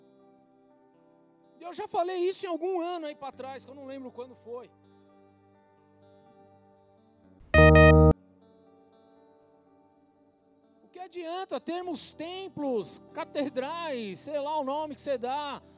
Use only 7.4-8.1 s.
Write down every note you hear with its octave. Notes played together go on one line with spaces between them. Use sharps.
D#2 D#3 D#5
D#5